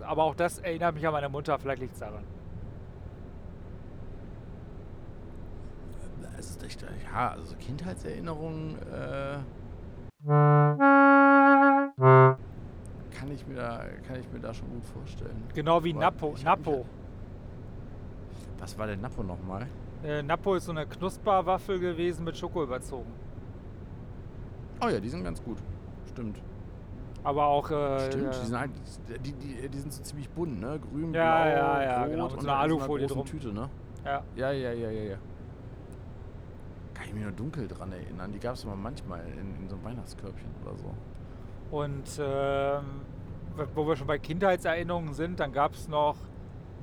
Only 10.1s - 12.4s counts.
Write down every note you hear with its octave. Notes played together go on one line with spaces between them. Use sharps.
D3
C#4
C3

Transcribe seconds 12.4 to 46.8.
kann, ich mir da, kann ich mir da schon gut vorstellen. Genau wie Aber Napo. Napo. Was war denn Napo nochmal? Äh, Napo ist so eine Knusperwaffel gewesen mit Schoko überzogen. Oh ja, die sind ganz gut. Stimmt. Aber auch. Äh, Stimmt, äh, die, sind halt, die, die, die sind so ziemlich bunt, ne? Grün, Ja, blau, ja, ja, rot genau, und so Alufolie drum. Tüte, ne? ja. Ja, ja, ja, ja, ja. Kann ich mich nur dunkel dran erinnern. Die gab es immer manchmal in, in so einem Weihnachtskörbchen oder so. Und ähm, wo wir schon bei Kindheitserinnerungen sind, dann gab es noch,